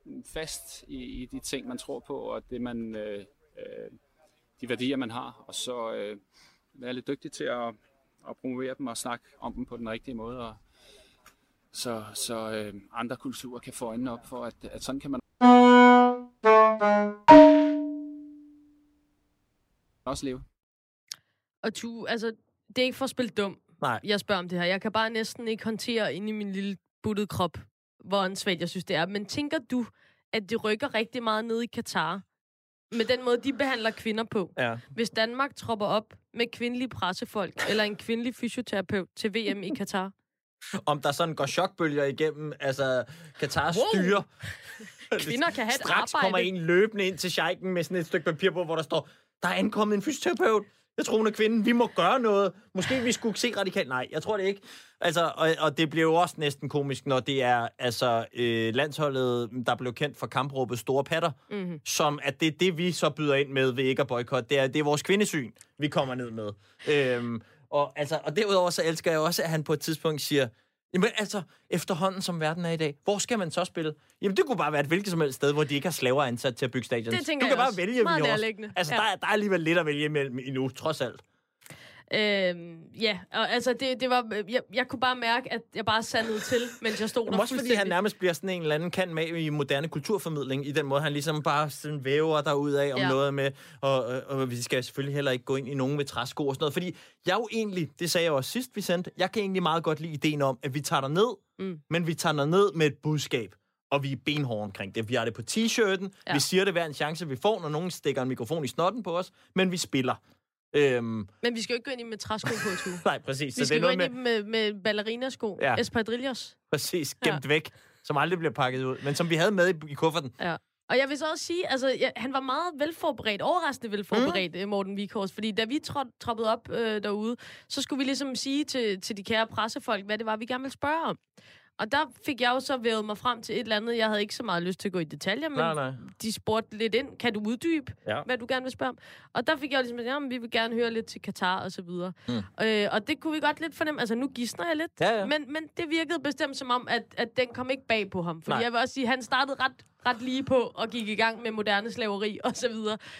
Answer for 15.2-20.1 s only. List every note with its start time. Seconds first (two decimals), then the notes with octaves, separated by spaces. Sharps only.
15.42 B3
16.45 A3
16.81 G#3
17.28 D4 D#5 A#5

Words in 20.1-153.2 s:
også leve. Og tu, altså, det er ikke for at spille dum, Nej. jeg spørger om det her. Jeg kan bare næsten ikke håndtere ind i min lille buttede krop, hvor åndssvagt jeg synes, det er. Men tænker du, at det rykker rigtig meget ned i Katar? Med den måde, de behandler kvinder på. Ja. Hvis Danmark tropper op med kvindelige pressefolk, eller en kvindelig fysioterapeut til VM i Katar. Om der sådan går chokbølger igennem, altså Katars Wow. styre. Kvinder kan have et Straks arbejde. kommer en løbende ind til sheiken med sådan et stykke papir på, hvor der står, der er ankommet en fysioterapeut. Jeg tror, hun er kvinde. Vi må gøre noget. Måske vi skulle se radikalt. Nej, jeg tror det ikke. Altså, og, og det bliver jo også næsten komisk, når det er altså, øh, landsholdet, der blev kendt for kampråbet Store Patter, mm-hmm. som at det er det, vi så byder ind med ved ikke at boykotte. Det er, det er vores kvindesyn, vi kommer ned med. Øhm, og, altså, og derudover så elsker jeg også, at han på et tidspunkt siger, Jamen altså, efterhånden som verden er i dag, hvor skal man så spille? Jamen det kunne bare være et hvilket som helst sted, hvor de ikke har slaver ansat til at bygge stadions. Det tænker du kan bare også. vælge Meget. Altså, Ja. der, er- der er alligevel lidt at vælge imellem endnu, trods alt. Øhm, ja, og altså, det, det var, jeg, jeg kunne bare mærke, at jeg bare sandede til, mens jeg stod der også fordi han nærmest bliver sådan en eller anden kan med i moderne kulturformidling, i den måde, han ligesom bare sådan væver derud af om ja. Noget med, og, og, og vi skal selvfølgelig heller ikke gå ind i nogen med træsko og sådan noget, fordi jeg jo egentlig, det sagde jeg også sidst, vi sendte, jeg kan egentlig meget godt lide ideen om, at vi tager der ned, mm. men vi tager der ned med et budskab, og vi er benhårde omkring det. Vi har det på t-shirten. Ja. vi siger det hver en chance, vi får, når nogen stikker en mikrofon i snotten på os, men vi spiller. Øhm, Men vi skal jo ikke gå ind i med træsko på, tu. nej, præcis. Vi skal det er gå ind med, i med, med ballerinasko. Ja. Espadrilles. præcis, gemt ja. væk, som aldrig bliver pakket ud, men som vi havde med i, i kufferten. Ja. Og jeg vil så også sige, altså, ja, han var meget velforberedt, overraskende velforberedt, mm. Morten Vikors, fordi da vi tråd, troppede op øh, derude, så skulle vi ligesom sige til, til de kære pressefolk, hvad det var, vi gerne ville spørge om. Og der fik jeg jo så vævet mig frem til et eller andet, jeg havde ikke så meget lyst til at gå i detaljer, men Nej, nej. de spurgte lidt ind, kan du uddybe, Ja. hvad du gerne vil spørge om? Og der fik jeg jo ligesom, jamen, vi vil gerne høre lidt til Katar og så videre. Mm. Øh, og det kunne vi godt lidt fornemme, altså nu gidsner jeg lidt, Ja, ja. Men, men det virkede bestemt som om, at, at den kom ikke bag på ham. Fordi Nej. jeg vil også sige, han startede ret, ret lige på og gik i gang med moderne slaveri og så videre.